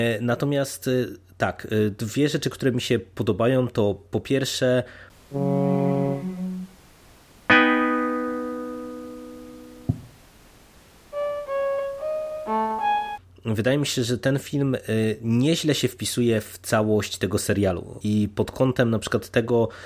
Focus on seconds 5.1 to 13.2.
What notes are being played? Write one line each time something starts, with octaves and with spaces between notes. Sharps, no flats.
C#3 F#3
B3 D#4 B4 G5 G#5
D5
C#5
D#5
A3
G#5